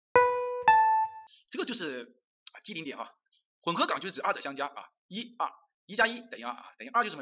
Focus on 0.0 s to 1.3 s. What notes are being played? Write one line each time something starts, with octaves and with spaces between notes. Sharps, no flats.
B4
A5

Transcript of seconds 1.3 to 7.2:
这个就是啊机灵点啊，混合港就是指二者相加啊，一二一加一等于二啊，等于二就是什么？